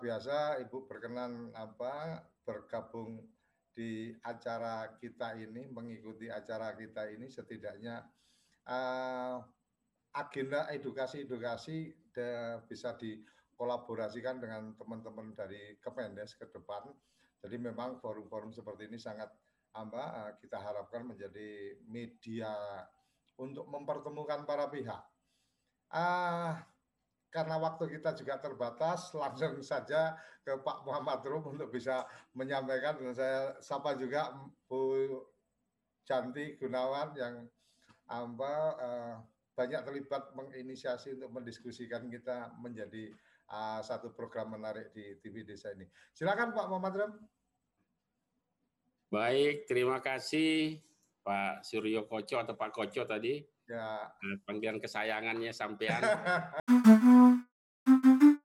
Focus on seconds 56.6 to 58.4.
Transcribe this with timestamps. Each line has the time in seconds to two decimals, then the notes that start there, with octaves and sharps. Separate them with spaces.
56.68 B3
56.85 A3
57.02 B3
57.87 C4
58.04 C4
58.21 D4